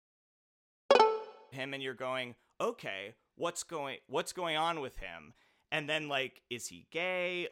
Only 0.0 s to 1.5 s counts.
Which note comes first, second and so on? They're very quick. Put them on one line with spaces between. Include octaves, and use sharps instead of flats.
C#5 B4 A4